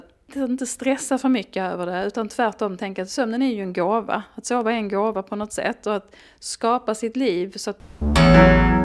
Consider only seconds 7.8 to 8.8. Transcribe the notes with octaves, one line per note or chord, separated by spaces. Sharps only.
D2
A1 E2 C#5
E3 F#3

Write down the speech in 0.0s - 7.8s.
inte stressa för mycket över det, utan tvärtom tänka att sömnen är ju en gåva. Att sova är en gåva på något sätt och att skapa sitt liv så att